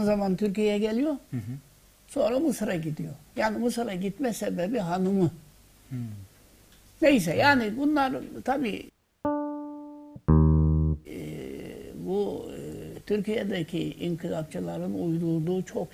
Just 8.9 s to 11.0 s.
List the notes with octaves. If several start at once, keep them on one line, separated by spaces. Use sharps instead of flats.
D4
D#2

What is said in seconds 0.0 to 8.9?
zaman Türkiye'ye geliyor. Hı hı. Sonra Mısır'a gidiyor. Yani Mısır'a gitme sebebi hanımı. Hmm. Neyse yani bunlar tabii